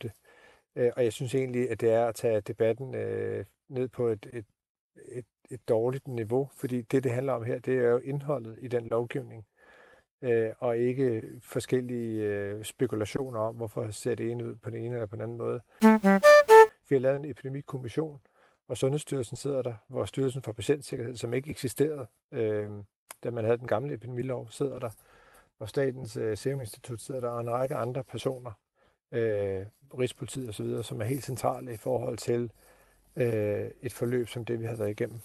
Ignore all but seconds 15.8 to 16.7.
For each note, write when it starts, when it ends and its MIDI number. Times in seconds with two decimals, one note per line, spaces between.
15.82 15.95 57
16.03 16.16 55
16.23 16.40 74
16.49 16.61 69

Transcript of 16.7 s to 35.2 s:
Vi har lavet en epidemikommission, og Sundhedsstyrelsen sidder der, hvor Styrelsen for Patientsikkerhed, som ikke eksisterede, øh, da man havde den gamle epidemilov, sidder der, og Statens øh, Serum Institut sidder der, og en række andre personer, øh, Rigspolitiet osv., som er helt centrale i forhold til øh, et forløb som det, vi har været igennem.